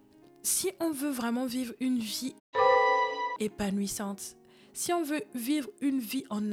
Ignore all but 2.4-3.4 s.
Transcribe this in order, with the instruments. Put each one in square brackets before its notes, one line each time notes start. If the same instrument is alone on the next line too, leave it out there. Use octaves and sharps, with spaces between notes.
[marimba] A4 B4 G5 [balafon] C5 D6 [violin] B5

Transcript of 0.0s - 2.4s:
Si on veut vraiment vivre une vie